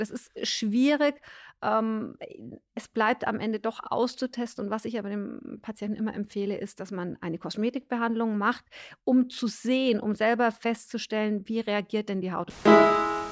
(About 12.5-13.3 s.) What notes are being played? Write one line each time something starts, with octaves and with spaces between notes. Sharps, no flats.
G#3 E4